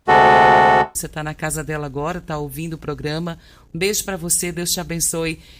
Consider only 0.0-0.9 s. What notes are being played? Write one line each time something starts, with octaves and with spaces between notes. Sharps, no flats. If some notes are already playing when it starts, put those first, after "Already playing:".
D2 C3 G#3 F#4 A4